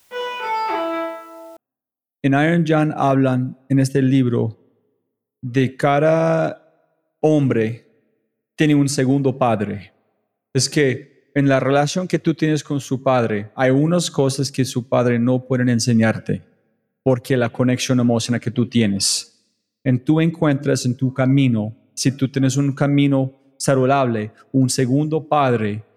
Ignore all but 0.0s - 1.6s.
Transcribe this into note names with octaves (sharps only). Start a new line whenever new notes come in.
B4
A4
E4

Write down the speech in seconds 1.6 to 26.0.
En Iron John hablan en este libro de cada hombre tiene un segundo padre. Es que en la relación que tú tienes con su padre, hay unas cosas que su padre no pueden enseñarte porque la conexión emocional que tú tienes. En tú encuentras en tu camino, si tú tienes un camino saludable, un segundo padre